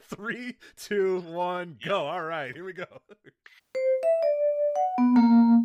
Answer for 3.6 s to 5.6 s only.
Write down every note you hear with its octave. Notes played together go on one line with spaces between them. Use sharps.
C5
E5
D5
F#5
B3
A#3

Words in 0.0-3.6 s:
three, two, one, go! All right, here we go.